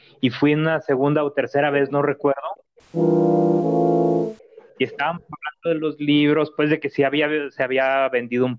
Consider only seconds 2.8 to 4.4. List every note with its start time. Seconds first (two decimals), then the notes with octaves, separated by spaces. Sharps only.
2.94 E3 G3 D4 F4 A#4
3.60 E3 A3 C#4 F4 A#4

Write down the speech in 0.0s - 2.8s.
y fui una segunda o tercera vez, no recuerdo,